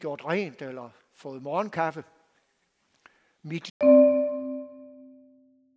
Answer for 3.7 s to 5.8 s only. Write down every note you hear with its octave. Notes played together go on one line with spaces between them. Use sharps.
C4 D5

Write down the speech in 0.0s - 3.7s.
gjort rent eller fået morgenkaffe. Mit